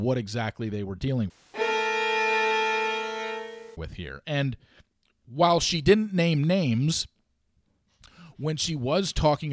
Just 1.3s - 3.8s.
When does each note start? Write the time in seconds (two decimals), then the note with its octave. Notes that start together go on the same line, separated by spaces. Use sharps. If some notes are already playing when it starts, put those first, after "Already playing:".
1.55 A3 A#4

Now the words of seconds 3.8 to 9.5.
with here. And while she didn't name names, when she was talking